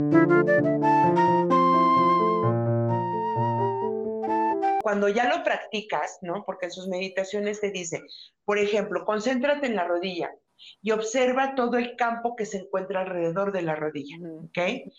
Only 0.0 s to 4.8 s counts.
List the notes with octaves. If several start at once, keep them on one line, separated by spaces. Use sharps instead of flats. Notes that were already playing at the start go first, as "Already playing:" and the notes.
Already playing: D3
F3 E4
F4
A3
D5
D3
E5
E4 A5
F3
A#5
F3
C4 C6
E4
F3
A3
A#2
A#2
F3 A#5
A3
A#2
G4
A3
A3
G5
E4 A5
G4
G5